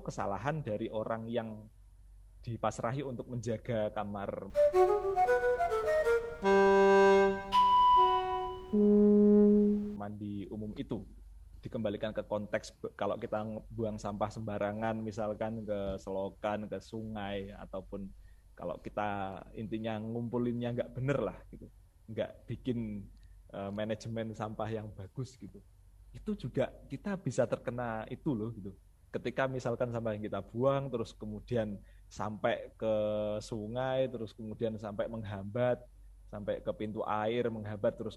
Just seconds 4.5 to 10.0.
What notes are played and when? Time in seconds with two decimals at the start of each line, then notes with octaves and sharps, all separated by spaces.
4.55 D5
4.73 F#4
4.87 G#4
5.01 G4
5.15 F#5
5.26 B4
5.40 B4
5.58 F5
5.69 A4
5.85 D#5
6.04 A#4
6.44 G3
7.52 B5
7.97 F#4
8.74 G#3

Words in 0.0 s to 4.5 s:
kesalahan dari orang yang dipasrahi untuk menjaga kamar